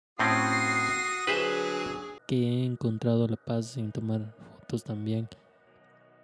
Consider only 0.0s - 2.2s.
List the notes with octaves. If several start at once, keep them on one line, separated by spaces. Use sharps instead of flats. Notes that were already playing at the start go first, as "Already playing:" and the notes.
A2 C4 C#4 F#4 D#6 C7
D3 F#3 G#4 B4 C5 E5